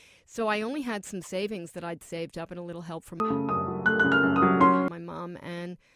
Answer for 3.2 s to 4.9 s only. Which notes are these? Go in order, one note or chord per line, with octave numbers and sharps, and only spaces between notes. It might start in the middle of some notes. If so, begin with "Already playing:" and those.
Already playing: A3 D#6
C#3
F#2 D#6
F#3
A3 F#6
C#3 F#6
F6
F#2
D#6
F#3
C#4 C6